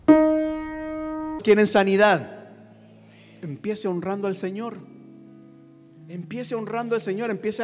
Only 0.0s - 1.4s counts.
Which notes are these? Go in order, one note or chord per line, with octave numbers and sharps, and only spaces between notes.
D#4